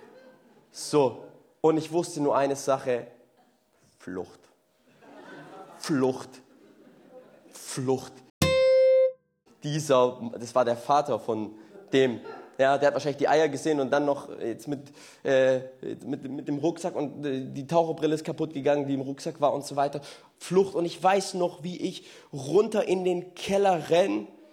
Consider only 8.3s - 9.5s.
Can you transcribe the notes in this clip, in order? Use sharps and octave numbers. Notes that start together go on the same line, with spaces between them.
C5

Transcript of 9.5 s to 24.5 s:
Dieser, das war der Vater von dem, ja, der hat wahrscheinlich die Eier gesehen und dann noch jetzt mit, äh, mit, mit dem Rucksack und äh, die Taucherbrille ist kaputt gegangen, die im Rucksack war und so weiter. Flucht. Und ich weiß noch, wie ich runter in den Keller renn,